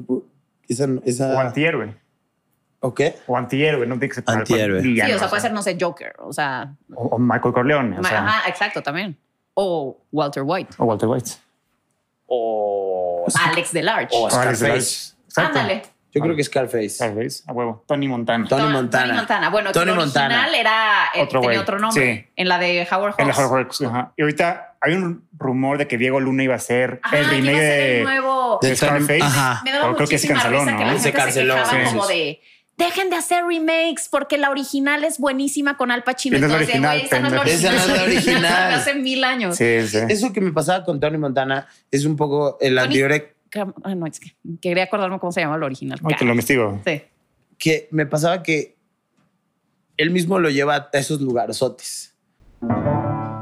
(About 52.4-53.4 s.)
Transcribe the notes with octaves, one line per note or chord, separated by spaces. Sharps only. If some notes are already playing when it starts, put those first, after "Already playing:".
A#2
G#2
E2
D3
A2